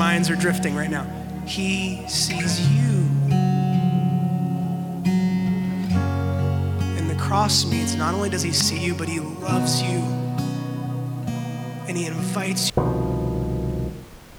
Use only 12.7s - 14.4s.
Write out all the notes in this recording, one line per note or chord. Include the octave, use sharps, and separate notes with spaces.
C2 B2 D#3 F3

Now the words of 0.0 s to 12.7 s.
minds are drifting right now. He sees you. And the cross means not only does He see you, but He loves you. And He invites